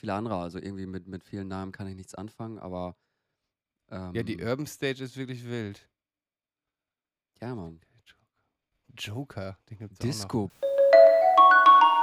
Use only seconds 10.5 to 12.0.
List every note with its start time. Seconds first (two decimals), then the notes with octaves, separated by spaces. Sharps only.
10.63 C#5
10.78 C#5
10.93 E5
11.07 E5
11.22 F#5
11.38 C#6
11.51 F#6
11.66 C#6
11.81 A#5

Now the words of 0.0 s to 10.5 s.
viele andere. Also irgendwie mit, mit vielen Namen kann ich nichts anfangen, aber. Ähm, Ja, die Urban Stage ist wirklich wild. Ja, Mann. Joker, den gibt's Disco auch